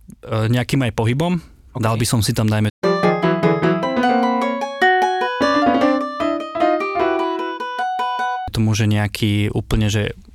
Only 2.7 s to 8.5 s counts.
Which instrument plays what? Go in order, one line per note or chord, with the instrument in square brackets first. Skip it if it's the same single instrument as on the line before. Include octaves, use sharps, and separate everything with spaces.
[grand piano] F3 G3 [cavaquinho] D5
[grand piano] D#3 F3 [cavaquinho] G#4
[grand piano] E3 F#3 [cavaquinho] E4
[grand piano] D3 E3 [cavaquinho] G#4
[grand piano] E3 F#3 [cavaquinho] E4
[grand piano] C4 [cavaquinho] B5
[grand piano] B3
[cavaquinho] F#5
[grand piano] A#3 C4
[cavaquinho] B5
C#5
G#5
F#4
G#5
B4
[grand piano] C#4 [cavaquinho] D5
[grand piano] D4
[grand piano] B3 C#4 [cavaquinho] F5
[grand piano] C#4
[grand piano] C4 D4 [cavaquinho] D5
[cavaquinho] D5
[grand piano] D4 E4 [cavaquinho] D#5
[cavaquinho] D#5
[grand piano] E4
[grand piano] D#4 F4 [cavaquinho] D#5
[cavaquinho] G4
[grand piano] F4
[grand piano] E4 F#4 [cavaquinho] B4
[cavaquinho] B4
B4
B4
F#5
B4
F#5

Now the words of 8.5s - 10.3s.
tomu, že nejaký úplne, že